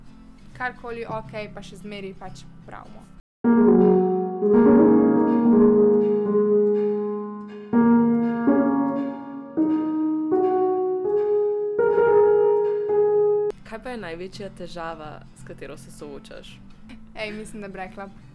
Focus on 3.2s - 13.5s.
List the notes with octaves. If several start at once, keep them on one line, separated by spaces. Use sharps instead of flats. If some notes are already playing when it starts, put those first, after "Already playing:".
A#3
G#3
F#3
G#3
A#3
C#4
D#4
A#3
A#3
G#3
G#3
A#3
C#4
D#4
F#4
G#4
A#4
G#4
A#4
G#4
G#4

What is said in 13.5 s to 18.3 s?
Kaj pa je največja težava, s katero se soočaš? Ej, mislim, da bi rekla